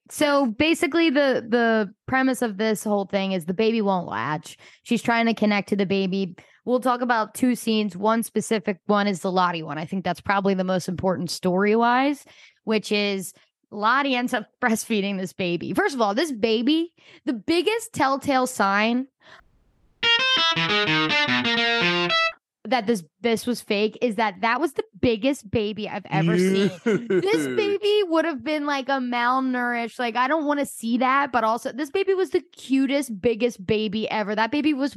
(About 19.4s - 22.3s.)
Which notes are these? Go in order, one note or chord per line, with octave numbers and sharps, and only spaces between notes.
A#4
C5
E4
E3
G#3
D#3
D4
B2
A#3
A#3
F3
E5